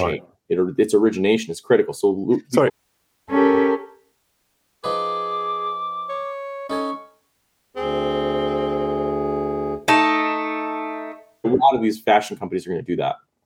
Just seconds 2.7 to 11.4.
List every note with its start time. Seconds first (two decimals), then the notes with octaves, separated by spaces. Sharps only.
3.30 C#4 G4 A4 A#4
4.84 F3 D#4 G#4 B4 D6
6.09 C#5
6.70 C#4 D#4 A4 G#5 C#6
7.77 D2 C4 G#4
9.88 A3 D#4 A5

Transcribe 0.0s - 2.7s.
Right. It, its origination is critical. So Sorry.